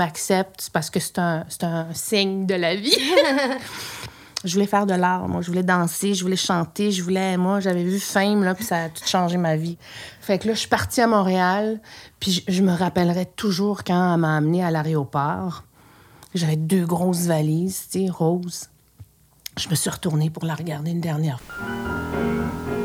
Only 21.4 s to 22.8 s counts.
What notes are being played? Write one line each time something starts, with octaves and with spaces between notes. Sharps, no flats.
F6
A#2 G3
F#6
E1 F6
D#2 C#3 F#3 A#3
E1
C#3 F#3 A#3